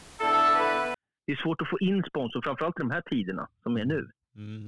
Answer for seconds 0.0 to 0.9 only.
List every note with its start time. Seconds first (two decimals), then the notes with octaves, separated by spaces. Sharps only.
0.20 D3 B3 E4 A4
0.50 B4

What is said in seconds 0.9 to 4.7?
det är svårt att få in sponsor, framförallt i de här tiderna som är nu. Mm.